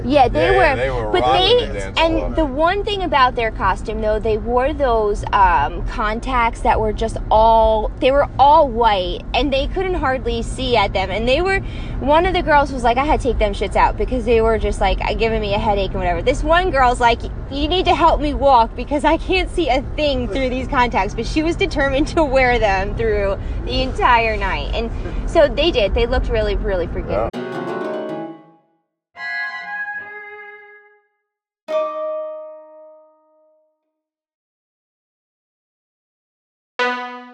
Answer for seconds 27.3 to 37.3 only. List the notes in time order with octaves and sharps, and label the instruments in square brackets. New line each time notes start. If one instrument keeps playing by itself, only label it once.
[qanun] C3 F#3 B3 G#4
F3 F#3 C4 C#4
F#3 G3 A3
D#4 C#5
F#5
E3
[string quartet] F5 F#5 G#5 B5 C6
G#5
G#4
[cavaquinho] D#4 D#5 D6
[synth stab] B3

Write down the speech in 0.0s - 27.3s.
Yeah, they Yeah, were. they were but they the dance and floor. the one thing about their costume though, they wore those um, contacts that were just all they were all white, and they couldn't hardly see at them. And they were. One of the girls was like, I had to take them shits out because they were just like giving me a headache and whatever. This one girl's like, you need to help me walk because I can't see a thing through these contacts. But she was determined to wear them through the entire night, and so they did. They looked really, really freaking